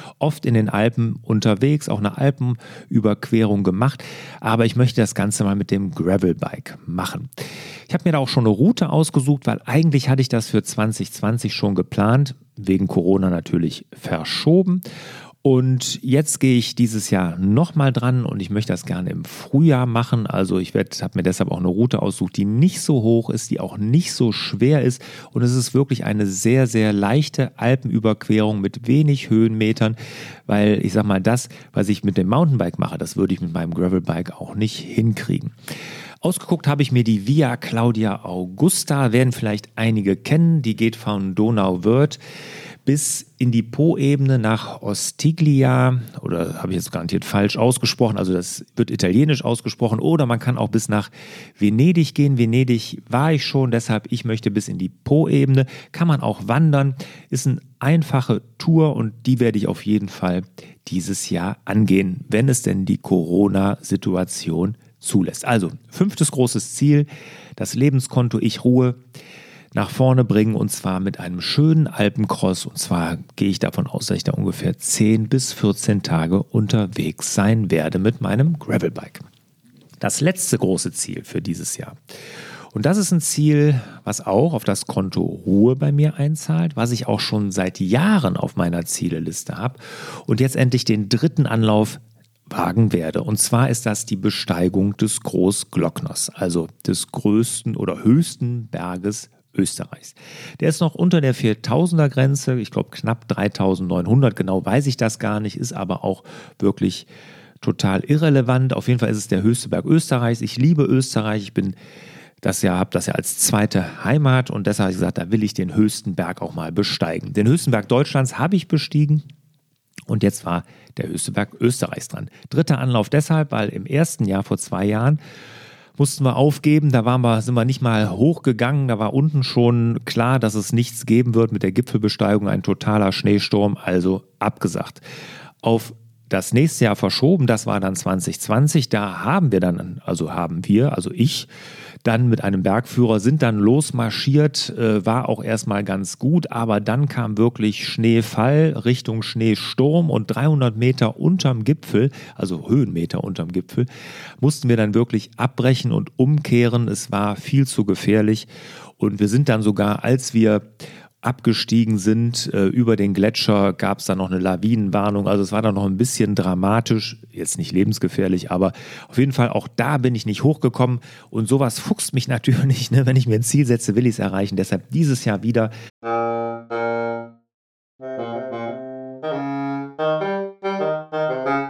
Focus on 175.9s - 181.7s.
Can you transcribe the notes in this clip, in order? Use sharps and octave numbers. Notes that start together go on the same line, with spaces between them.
A#2
A#2
C3
A#2
C3
A#2
C3
D#3
C#3
D#3
G3
G3
D#3
D#3
C3
C#3